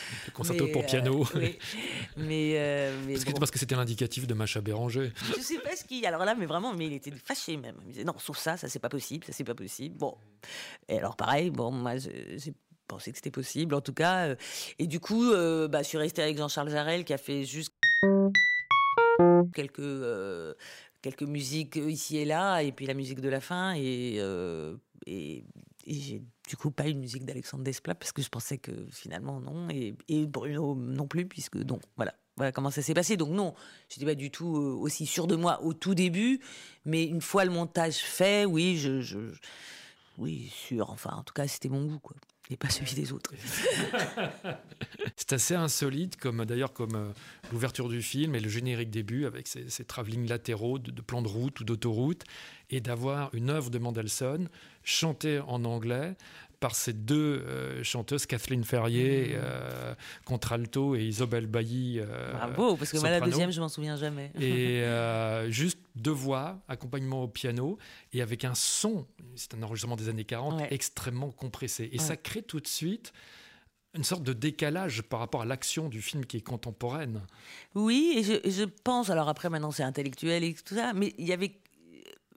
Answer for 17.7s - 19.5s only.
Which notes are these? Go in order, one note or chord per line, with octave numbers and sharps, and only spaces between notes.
A#6
G3
B6
C#6
A#4
F3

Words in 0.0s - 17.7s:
Le concerto Mais, pour euh, piano. oui. Mais, euh, mais Parce que, bon. parce que c'était l'indicatif de Macha Béranger. Je sais pas ce qui. Alors là, mais vraiment, mais il était fâché même. Il me disait non, sauf ça, ça c'est pas possible, ça c'est pas possible. Bon. Et alors pareil, bon, moi j'ai pensé que c'était possible, en tout cas. euh, et du coup, euh, bah, je suis restée avec Jean-Charles Jarel qui a fait juste